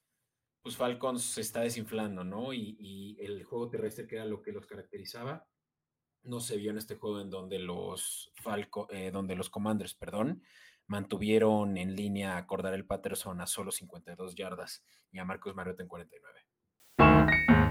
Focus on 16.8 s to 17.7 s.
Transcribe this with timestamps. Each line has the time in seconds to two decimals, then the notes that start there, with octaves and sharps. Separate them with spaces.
16.99 F#1 D2 D#3 G#5 C#6 E7
17.28 A#6 C#7
17.48 D#2 G#2